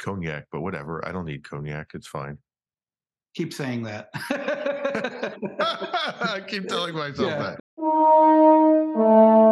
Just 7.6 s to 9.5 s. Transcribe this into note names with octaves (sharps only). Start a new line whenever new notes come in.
D#4
A3